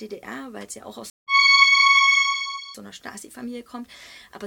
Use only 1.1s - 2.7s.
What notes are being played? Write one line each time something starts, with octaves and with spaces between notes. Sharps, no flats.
C#6 C#7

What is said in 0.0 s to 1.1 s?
DDR, weil sie auch aus